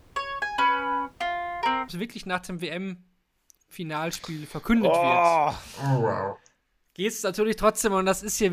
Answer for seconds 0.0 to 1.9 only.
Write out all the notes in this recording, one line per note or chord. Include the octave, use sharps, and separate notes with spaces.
C#5
G#5
C#4 B4
F4
C4 A#4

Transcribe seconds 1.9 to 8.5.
es wirklich nach dem WM-Finalspiel verkündet oh. wird. Oh, wow. Geht es natürlich trotzdem, und das ist hier